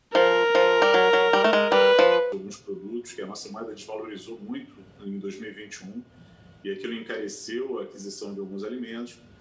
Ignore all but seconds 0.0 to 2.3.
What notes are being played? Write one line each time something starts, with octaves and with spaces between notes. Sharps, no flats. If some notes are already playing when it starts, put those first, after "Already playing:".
F3 A#4
F3
G3
F#3
F#3
G3
A3
G#3
G3 B4
F3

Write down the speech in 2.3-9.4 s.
alguns produtos, que a nossa moeda desvalorizou muito em 2021, e aquilo encareceu a aquisição de alguns alimentos.